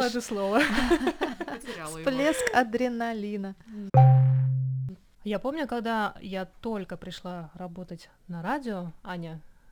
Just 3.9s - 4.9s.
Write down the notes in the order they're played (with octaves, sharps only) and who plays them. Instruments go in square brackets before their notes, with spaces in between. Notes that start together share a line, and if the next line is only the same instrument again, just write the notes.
[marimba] C3 G5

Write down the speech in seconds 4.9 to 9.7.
Я помню, когда я только пришла работать на радио, Аня,